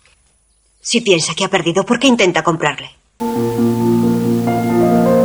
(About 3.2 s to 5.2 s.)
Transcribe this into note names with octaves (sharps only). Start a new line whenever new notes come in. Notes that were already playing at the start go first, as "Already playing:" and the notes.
Already playing: A#3 A5
A#2
A#2
F3
A#3
A#2
A#2 F5
F3
D#5
A#3
C5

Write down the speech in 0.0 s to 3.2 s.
Si piensa que ha perdido, ¿por qué intenta comprarle?